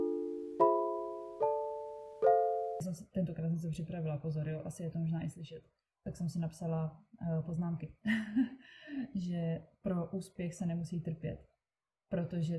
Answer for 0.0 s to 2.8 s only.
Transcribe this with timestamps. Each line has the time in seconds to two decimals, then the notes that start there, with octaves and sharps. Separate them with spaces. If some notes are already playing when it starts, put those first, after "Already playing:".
Already playing: D4 F4 A4
0.60 F4 G#4 C5 E5 B5
1.40 A4 D5 A5
2.22 A4 C5 F5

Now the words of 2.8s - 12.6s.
jsem si, tentokrát jsem se připravila, pozor, jo, asi je to možná i slyšet, tak jsem si napsala uh, poznámky, že pro úspěch se nemusí trpět protože